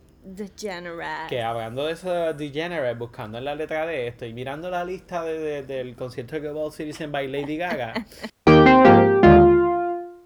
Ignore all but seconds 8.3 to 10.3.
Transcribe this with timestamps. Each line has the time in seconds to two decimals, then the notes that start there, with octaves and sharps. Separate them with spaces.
8.46 D#2 D#3 A#3 G4 G5
8.66 C4 C5
8.85 G#2 F3 A#3 G4
9.23 D#2 D3 G#3 F4